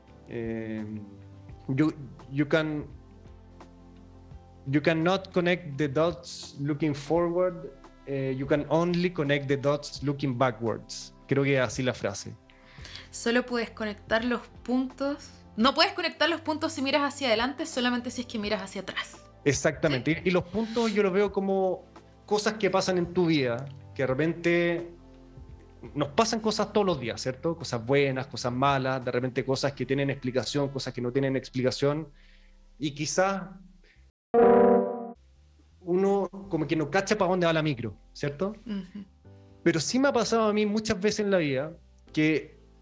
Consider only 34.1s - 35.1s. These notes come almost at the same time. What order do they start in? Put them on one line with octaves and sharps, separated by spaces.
A#3 B3 G3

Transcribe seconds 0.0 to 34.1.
Eh, you, you can you cannot connect the dots looking forward, uh, you can only connect the dots looking backwards. Creo que así la frase. Solo puedes conectar los puntos. No puedes conectar los puntos si miras hacia adelante, solamente si es que miras hacia atrás. Exactamente. Y los puntos yo los veo como cosas que pasan en tu vida, que de repente nos pasan cosas todos los días, ¿cierto? Cosas buenas, cosas malas, de repente cosas que tienen explicación, cosas que no tienen explicación. Y quizás